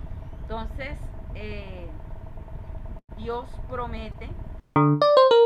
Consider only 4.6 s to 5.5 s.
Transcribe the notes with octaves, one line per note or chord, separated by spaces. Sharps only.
D3
D5
C5
A#4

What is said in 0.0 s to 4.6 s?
Entonces, eh, Dios promete